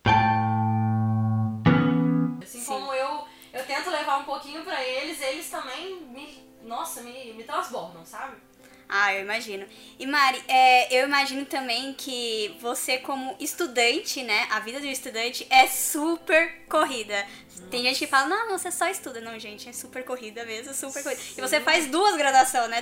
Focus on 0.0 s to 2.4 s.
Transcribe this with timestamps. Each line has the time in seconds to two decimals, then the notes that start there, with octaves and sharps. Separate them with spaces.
0.06 A2 G5 A5
1.66 E3 B3 C#4